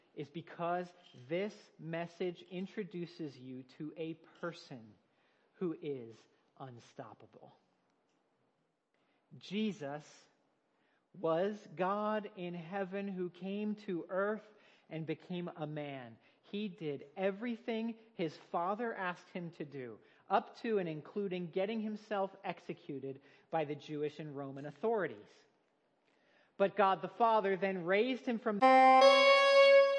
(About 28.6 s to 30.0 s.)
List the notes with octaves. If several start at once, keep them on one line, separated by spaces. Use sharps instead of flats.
C4
C#5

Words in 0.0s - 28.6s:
is because this message introduces you to a person who is unstoppable. Jesus was God in heaven who came to earth and became a man. He did everything his father asked him to do, up to and including getting himself executed by the Jewish and Roman authorities. But God the Father then raised him from